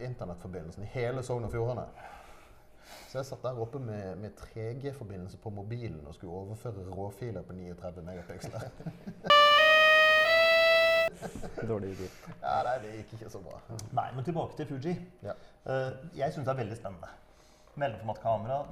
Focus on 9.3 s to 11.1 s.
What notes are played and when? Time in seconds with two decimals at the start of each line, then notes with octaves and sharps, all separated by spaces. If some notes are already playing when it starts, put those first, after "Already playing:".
Already playing: D5
9.58 D#5
10.27 E5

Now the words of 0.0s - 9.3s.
internettforbindelsen i hele Sogn og Fjordane. Så jeg satt der oppe med, med 3G-forbindelse på mobilen og skulle overføre råfiler på 39 megapiksler.